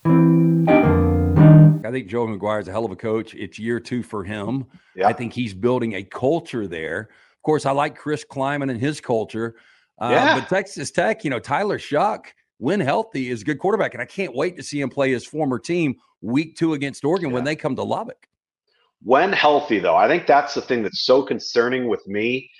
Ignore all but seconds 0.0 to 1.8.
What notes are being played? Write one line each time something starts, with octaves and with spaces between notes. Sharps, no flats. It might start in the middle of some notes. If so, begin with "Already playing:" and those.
E3 C4
B3 D4 D#4 G4 D#5 G5
F2 D3 A#3 B3
D#3 G3 A#3 B3 D4 D#4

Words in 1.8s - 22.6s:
I think Joe McGuire is a hell of a coach. It's year two for him. Yeah. I think he's building a culture there. Of course, I like Chris Klieman and his culture. Uh, yeah. But Texas Tech, you know, Tyler Shough, when healthy, is a good quarterback. And I can't wait to see him play his former team week two against Oregon yeah. when they come to Lubbock. When healthy, though, I think that's the thing that's so concerning with me.